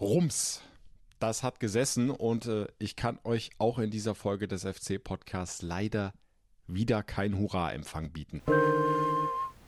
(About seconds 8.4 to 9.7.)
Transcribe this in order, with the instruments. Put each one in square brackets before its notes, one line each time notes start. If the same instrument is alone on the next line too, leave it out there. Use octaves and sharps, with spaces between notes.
[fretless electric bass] D3 D#3 [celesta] A#4 C5 G6 [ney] C6